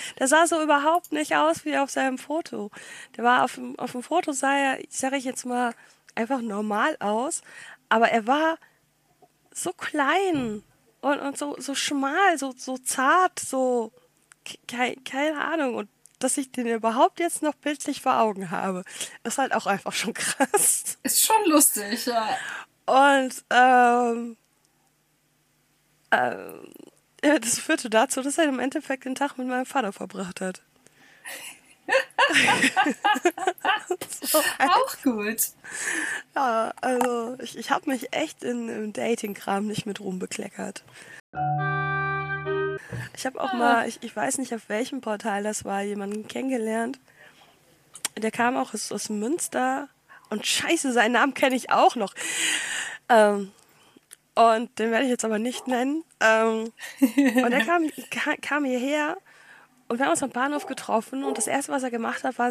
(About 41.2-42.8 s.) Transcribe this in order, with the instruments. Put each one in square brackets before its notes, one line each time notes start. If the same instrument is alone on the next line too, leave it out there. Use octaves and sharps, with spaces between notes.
[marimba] D#2 D3 F#5
[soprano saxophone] G4
[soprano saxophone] D#4 [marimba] G4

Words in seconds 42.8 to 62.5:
Ich habe auch mal, ich, ich weiß nicht auf welchem Portal das war, jemanden kennengelernt. Der kam auch aus, aus Münster und scheiße, seinen Namen kenne ich auch noch. Ähm, und den werde ich jetzt aber nicht nennen. Ähm, und er kam, ka- kam hierher und wir haben uns am Bahnhof getroffen und das erste, was er gemacht hat, war